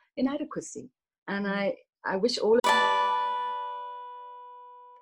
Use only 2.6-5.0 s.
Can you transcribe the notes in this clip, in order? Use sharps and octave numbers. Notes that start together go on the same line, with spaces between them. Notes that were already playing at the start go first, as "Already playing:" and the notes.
B4 D5 A5